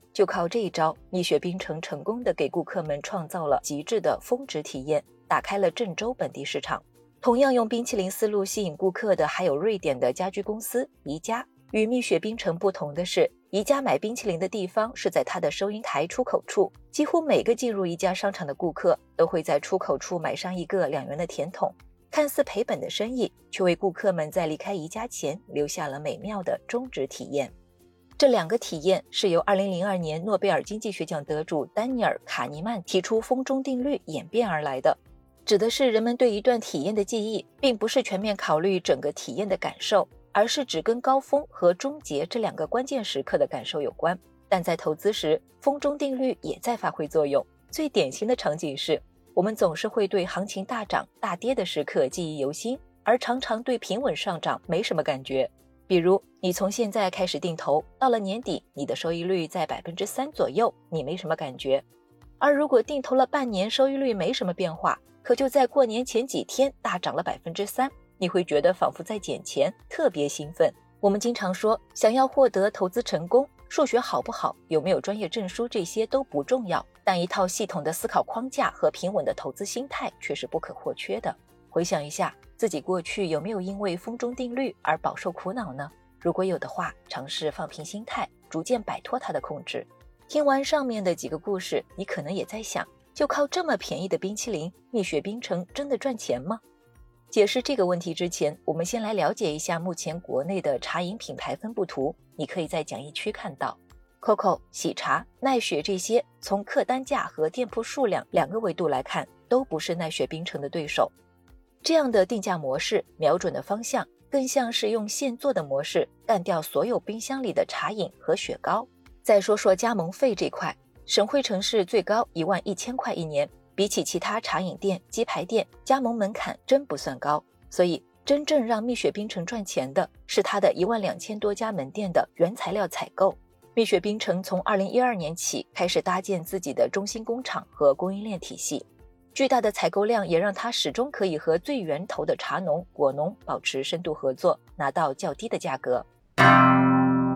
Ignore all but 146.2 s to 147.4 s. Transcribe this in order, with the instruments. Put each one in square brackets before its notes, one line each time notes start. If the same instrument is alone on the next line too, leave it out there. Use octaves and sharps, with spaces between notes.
[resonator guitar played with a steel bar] F2 C3 G3